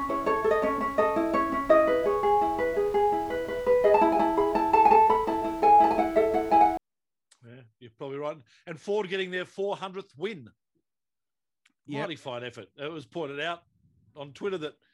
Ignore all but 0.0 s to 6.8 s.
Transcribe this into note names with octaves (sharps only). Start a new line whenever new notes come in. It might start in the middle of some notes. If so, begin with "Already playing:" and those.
Already playing: C#4
E4 C#5
A4 C#5
A4
D#5
C#4 C#5
C#4
A4 D#5
E4
C#4 C#5
C#4
E4 D#5
B4
G#4 C#5
G#4
E4
B4
G#4
G#4
E4
B4
B4
B4
G#4 D#5
A5
E4 B5
G#5
E4 A5
G#4 B5
E4 A5
A4 A5
G#5
A4 A5
A4 B5
E4 A5
E4
A4 G#5
E4 A5
G#5
E4 F#5
A4 E5
E4 F#5
E4 G#5
F#5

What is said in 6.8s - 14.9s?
Yeah, you're probably right. And Ford getting their 400th win. Yep. Mighty fine effort. It was pointed out on Twitter that